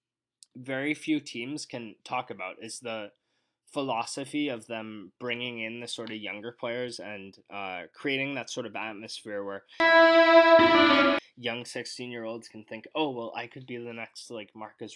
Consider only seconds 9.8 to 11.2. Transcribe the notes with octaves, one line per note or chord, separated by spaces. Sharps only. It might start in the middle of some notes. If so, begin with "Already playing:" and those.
Already playing: E4
E4
D4
C#4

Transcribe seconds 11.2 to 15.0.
young 16 year olds can think, oh, well, I could be the next like Marcus